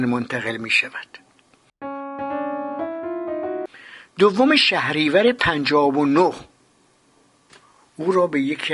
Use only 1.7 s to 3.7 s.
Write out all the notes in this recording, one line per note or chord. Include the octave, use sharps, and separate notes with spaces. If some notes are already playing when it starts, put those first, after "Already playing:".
C#4
C#4
D4
E4
F4
D#4
F#4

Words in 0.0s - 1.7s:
منتقل می شود.